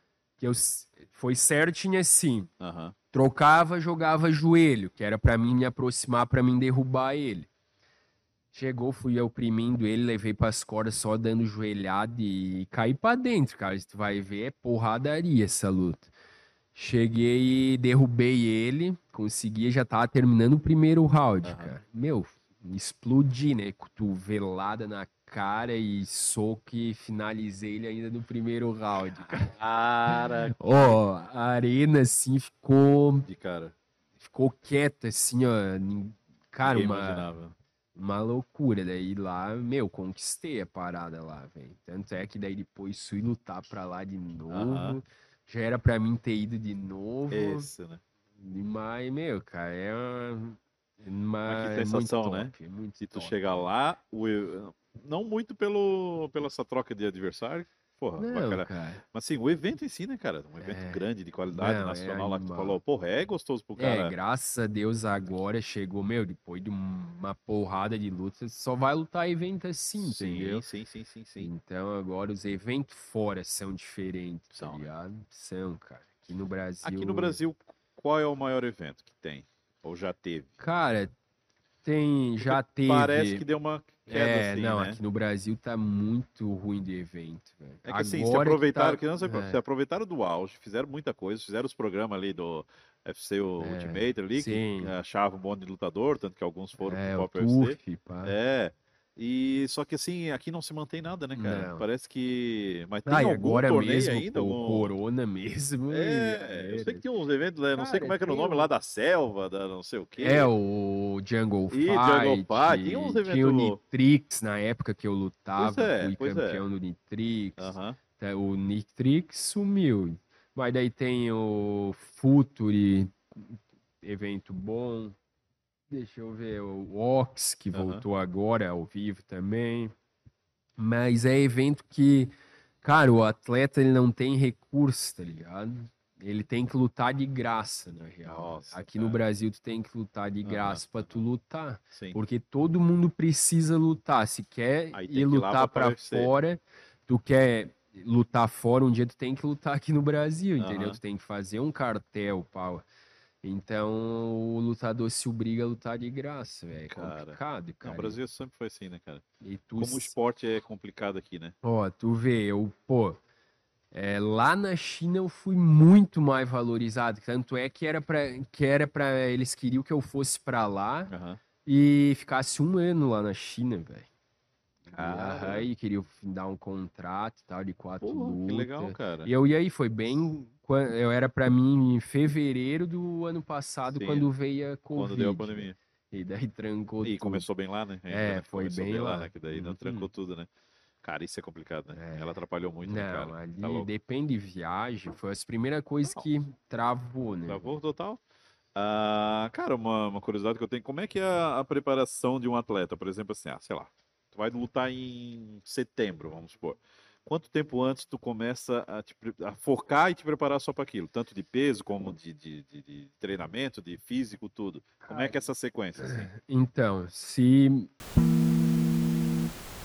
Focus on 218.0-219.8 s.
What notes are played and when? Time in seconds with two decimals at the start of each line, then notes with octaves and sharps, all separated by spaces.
218.17 E3 A#3